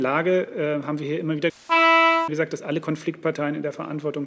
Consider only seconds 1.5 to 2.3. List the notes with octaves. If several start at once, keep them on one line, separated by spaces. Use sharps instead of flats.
E4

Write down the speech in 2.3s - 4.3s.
gesagt, dass alle Konfliktparteien in der Verantwortung